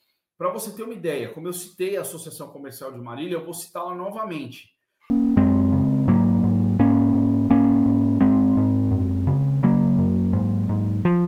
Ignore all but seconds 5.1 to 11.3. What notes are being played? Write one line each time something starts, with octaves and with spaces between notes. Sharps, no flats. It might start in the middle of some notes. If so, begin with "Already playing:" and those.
Already playing: A#3 C#4
F#2 G#3 C4
C#3
G#2 F#3 A#3
G#2
G#2 A#3 C#4
G#2
G#2 A#3 C#4
G#2
G#2 G#3 C4
G#2
F#2
C#3
C#3 F#3 A#3
F#2
G#2
G#2
F3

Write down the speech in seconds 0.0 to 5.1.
Para você ter uma ideia, como eu citei a Associação Comercial de Marília, eu vou citá-la novamente.